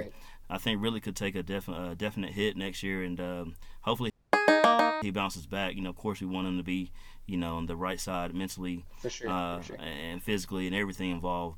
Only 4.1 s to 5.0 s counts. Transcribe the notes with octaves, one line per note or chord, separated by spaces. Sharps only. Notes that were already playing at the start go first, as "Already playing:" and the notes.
G#4
D#4
A#3
D#4